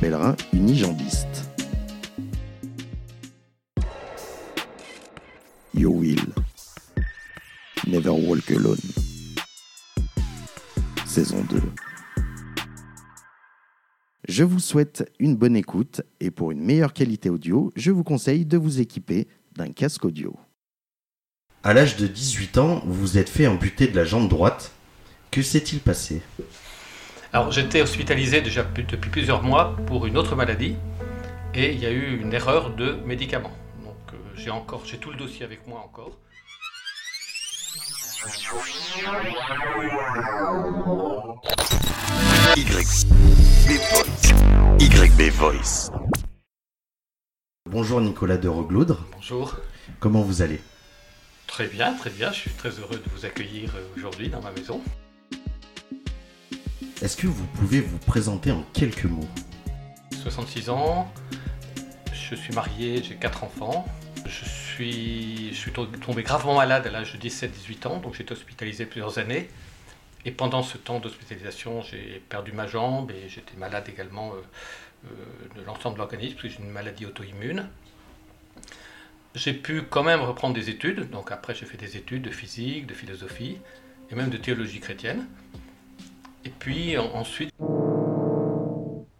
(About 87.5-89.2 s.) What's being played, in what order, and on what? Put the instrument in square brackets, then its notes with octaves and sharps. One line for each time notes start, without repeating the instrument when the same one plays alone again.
[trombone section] A#2 D3 D#3 F3 A3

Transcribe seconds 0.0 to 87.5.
pèlerin unijambiste. You will never walk alone. Saison 2. Je vous souhaite une bonne écoute et pour une meilleure qualité audio, je vous conseille de vous équiper d'un casque audio. À l'âge de 18 ans, vous vous êtes fait amputer de la jambe droite. Que s'est-il passé? Alors j'étais hospitalisé déjà depuis plusieurs mois pour une autre maladie et il y a eu une erreur de médicament. Donc euh, j'ai encore j'ai tout le dossier avec moi encore. YB Voice. Bonjour Nicolas de Rogloudre. Bonjour. Comment vous allez? Très bien, très bien. Je suis très heureux de vous accueillir euh, aujourd'hui dans ma maison. Est-ce que vous pouvez vous présenter en quelques mots? 66 ans, je suis marié, j'ai 4 enfants. Je suis, tombé gravement malade à l'âge de 17-18 ans, donc j'ai été hospitalisé plusieurs années. Et pendant ce temps d'hospitalisation, j'ai perdu ma jambe et j'étais malade également euh, euh, de l'ensemble de l'organisme, parce que j'ai une maladie auto-immune. J'ai pu quand même reprendre des études, donc après j'ai fait des études de physique, de philosophie et même de théologie chrétienne. Et puis ensuite